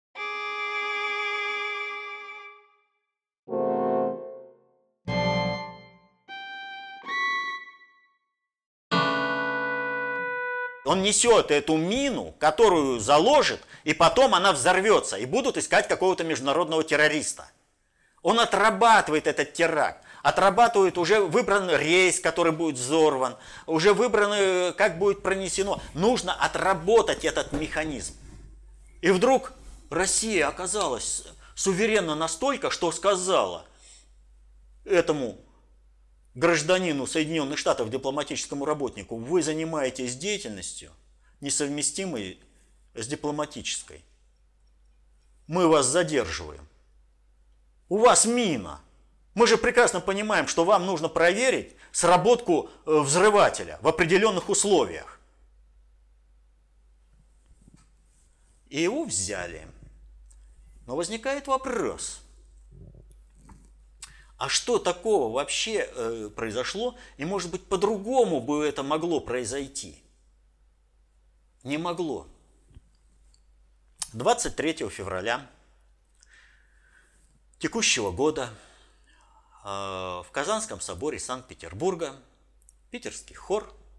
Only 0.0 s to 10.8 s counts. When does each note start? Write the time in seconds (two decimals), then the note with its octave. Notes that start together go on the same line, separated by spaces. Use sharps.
0.17 G#4 D6
3.49 E2 C3 A3 F#4 A#4 C5
5.08 B1 D3 F3 G3 D4 G4 C6
6.30 G5
7.04 C#6 B6
8.92 C#3 A3 D4 B4